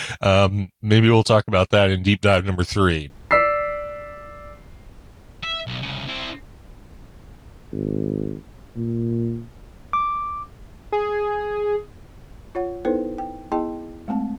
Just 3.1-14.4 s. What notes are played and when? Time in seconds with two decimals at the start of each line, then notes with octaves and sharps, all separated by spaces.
3.31 D5 E6 B6 C7
5.43 E5
5.67 B1
5.82 C2 C#3
6.08 C4 E4
7.72 G#1
8.76 A#2
9.93 D6
10.92 G#4
12.55 F4 C#5 F#5
12.85 B3 D#4 E4 A4 B4 C5
13.18 G5
13.52 B3 E4 G#4 D#5 G5 A5
14.08 G#3 A3 C4 A5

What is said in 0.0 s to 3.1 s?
um, maybe we'll talk about that in deep dive number three.